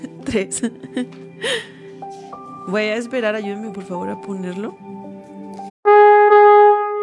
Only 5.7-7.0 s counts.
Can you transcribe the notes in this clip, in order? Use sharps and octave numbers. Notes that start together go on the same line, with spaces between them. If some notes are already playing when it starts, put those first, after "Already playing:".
G#4
G#4